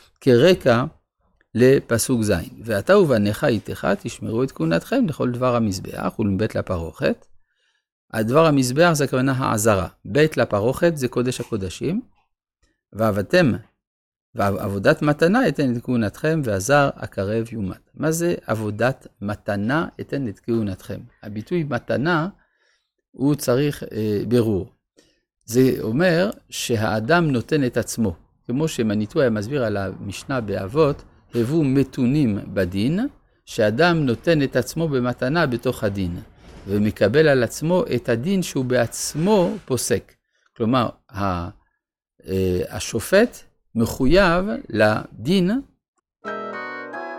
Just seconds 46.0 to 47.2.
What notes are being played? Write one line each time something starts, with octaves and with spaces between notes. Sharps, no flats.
B2 G#3 D4 A#4 D#5 E5 G6
F#4 C5 D#6
F#3 B3 E4 G#5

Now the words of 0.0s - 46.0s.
כרקע לפסוק ז'. ואתה ובניך איתך תשמרו את כהונתכם לכל דבר המזבח ולבית לפרוכת. הדבר המזבח זה הכוונה העזרה. בית לפרוכת זה קודש הקודשים. ועבדתם ועבודת מתנה אתן את כהונתכם, והזר הקרב יומת. מה זה עבודת מתנה אתן את כהונתכם? הביטוי מתנה, הוא צריך אה, ברור. זה אומר שהאדם נותן את עצמו. כמו שמניטו היה מסביר על המשנה באבות, הבו מתונים בדין, שאדם נותן את עצמו במתנה בתוך הדין, ומקבל על עצמו את הדין שהוא בעצמו פוסק. כלומר, אה, השופט מחויב לדין,